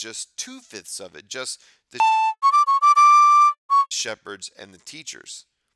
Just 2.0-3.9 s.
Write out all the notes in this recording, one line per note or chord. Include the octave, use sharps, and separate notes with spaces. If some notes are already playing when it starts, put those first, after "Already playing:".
Already playing: A5
C#6
D6
C#6
D6
D6
C#6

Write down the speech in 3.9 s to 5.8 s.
shepherds and the teachers.